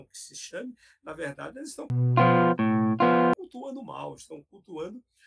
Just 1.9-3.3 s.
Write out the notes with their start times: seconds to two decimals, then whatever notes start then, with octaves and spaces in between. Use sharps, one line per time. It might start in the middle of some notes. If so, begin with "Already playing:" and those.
Already playing: B2
2.17 F3 B3 F4
2.59 A2
3.00 F3 B3 F4